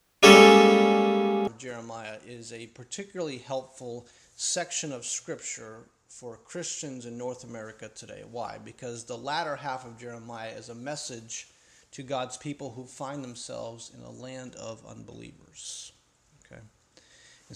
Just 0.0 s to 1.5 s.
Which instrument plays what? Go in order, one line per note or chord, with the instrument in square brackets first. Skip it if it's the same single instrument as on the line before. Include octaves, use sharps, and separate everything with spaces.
[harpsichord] G3 G#3 A#3 C#4 A4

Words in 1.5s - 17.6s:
of Jeremiah is a particularly helpful section of Scripture for Christians in North America today. Why? Because the latter half of Jeremiah is a message to God's people who find themselves in a land of unbelievers. Okay? And